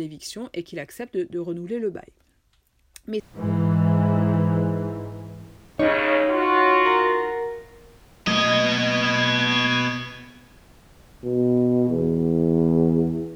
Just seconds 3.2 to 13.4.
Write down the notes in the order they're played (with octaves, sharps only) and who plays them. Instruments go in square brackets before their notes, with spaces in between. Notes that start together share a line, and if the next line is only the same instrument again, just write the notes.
[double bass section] G#2 E3
[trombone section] D#2 C#3 [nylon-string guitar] D#4 [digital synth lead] C#5
[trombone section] F4 F#4
[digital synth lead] A#4
[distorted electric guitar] B2 D#5 [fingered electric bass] F#3 A3 A#3 [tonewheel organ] G#6
[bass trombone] B2
E2